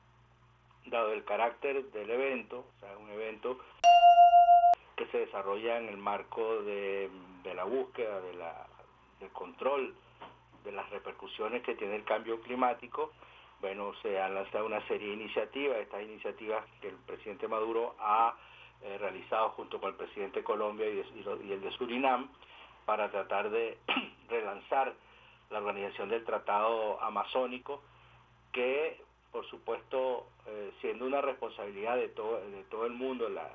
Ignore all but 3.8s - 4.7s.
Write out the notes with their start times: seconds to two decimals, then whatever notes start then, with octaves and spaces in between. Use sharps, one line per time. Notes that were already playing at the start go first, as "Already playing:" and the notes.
3.84 F5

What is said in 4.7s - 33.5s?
que se desarrolla en el marco de, la búsqueda de la, del control de las repercusiones que tiene el cambio climático, bueno, se han lanzado una serie de iniciativas, estas iniciativas que el presidente Maduro ha eh, realizado junto con el presidente de Colombia y, el de Surinam para tratar de relanzar la organización del Tratado Amazónico, que por supuesto, eh, siendo una responsabilidad de todo, de todo el mundo, el